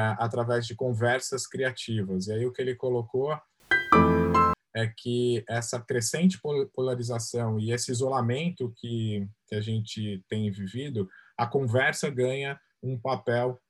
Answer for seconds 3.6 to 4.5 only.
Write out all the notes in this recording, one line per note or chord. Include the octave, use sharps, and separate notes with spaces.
G6 B6
F2 E3 A3 E4 B5 D6
C6 E6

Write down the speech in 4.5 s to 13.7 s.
é que essa crescente polarização e esse isolamento que, que a gente tem vivido, a conversa ganha um papel